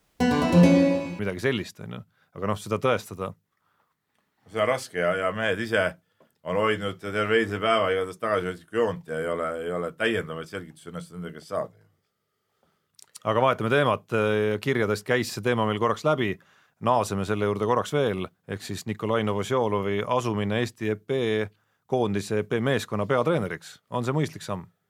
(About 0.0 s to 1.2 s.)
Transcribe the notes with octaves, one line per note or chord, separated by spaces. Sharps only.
B3
D3
E4
F3
C#4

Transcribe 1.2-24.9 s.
midagi sellist, on ju, aga noh, seda tõestada. see on raske ja, ja mehed ise on hoidnud terve eilse päeva igatahes tagasihoidlikku joont ja ei ole, ei ole täiendavaid selgitusi õnnestunud nende käest saada. aga vahetame teemat, kirjadest käis see teema meil korraks läbi, naaseme selle juurde korraks veel, ehk siis Nikolai Novosjolovi asumine Eesti EP koondise EP meeskonna peatreeneriks, on see mõistlik samm?